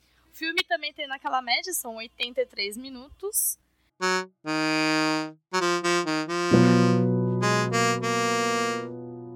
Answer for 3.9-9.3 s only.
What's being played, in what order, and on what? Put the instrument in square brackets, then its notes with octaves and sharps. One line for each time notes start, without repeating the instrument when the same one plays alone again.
[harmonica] F#3
D#3
F#3
F3
F3
D#3
F3
[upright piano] B2 F#3 B3 F4 B4
[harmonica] G#3
A#3
A#3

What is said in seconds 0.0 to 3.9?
O filme também tem naquela média, são 83 minutos.